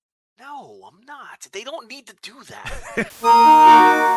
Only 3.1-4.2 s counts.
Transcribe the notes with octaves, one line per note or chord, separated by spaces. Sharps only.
A#3 D#6
D#4
F#4 D6
A#3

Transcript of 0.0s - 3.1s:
No, I'm not. They don't need to do that.